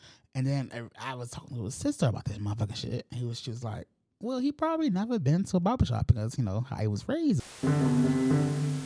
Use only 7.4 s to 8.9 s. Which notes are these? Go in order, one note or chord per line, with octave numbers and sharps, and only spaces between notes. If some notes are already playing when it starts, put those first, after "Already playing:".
C3
D3
C3
B2
C3
D3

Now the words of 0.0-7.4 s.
And then I, I was talking to his sister about this motherfucking shit. And he was just like, well, he probably never been to a barbershop because, you know, how he was raised